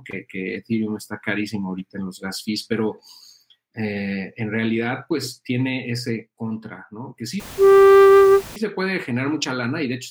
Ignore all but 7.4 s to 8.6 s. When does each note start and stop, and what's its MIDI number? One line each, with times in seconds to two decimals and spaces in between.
7.59 8.35 67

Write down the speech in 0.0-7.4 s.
Que, que Ethereum está carísimo ahorita en los gas fees, pero eh, en realidad pues tiene ese contra, ¿no? Que sí